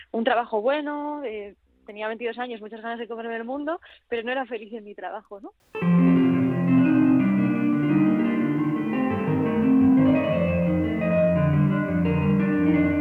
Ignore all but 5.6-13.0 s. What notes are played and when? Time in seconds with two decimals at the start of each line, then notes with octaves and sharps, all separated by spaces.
5.75 A4
5.82 F3 G4
5.98 C4
6.07 G4
6.16 C3 F4
6.34 C3
6.51 F3
6.68 C4
6.78 D4
6.85 C3 D#4
7.03 C3
7.19 G3 D4
7.37 A#3 D4
7.55 D4
7.73 D3
7.83 F4
7.89 G3 D#4
8.06 A#3
8.19 G4
8.24 D4 F4
8.41 D3
8.58 D#3
8.76 A3
8.93 C4 G4
9.10 G2 A4
9.27 D#3 A#4
9.46 A3
9.62 C4
9.80 G2
9.97 D#3 C5
10.05 D5
10.15 A3 D#5
10.24 D5
10.32 F2 C5
10.49 F2
10.66 D#3
10.84 A3
11.01 F2 D#5
11.18 F2
11.36 D3
11.53 G3
11.70 D4
11.88 F2
12.05 D3 A#4
12.22 G3
12.40 D4
12.57 F2
12.66 D#4
12.74 D#3 D4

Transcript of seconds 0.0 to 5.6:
un trabajo bueno, eh, tenía 22 años, muchas ganas de comerme el mundo, pero no era feliz en mi trabajo, ¿no?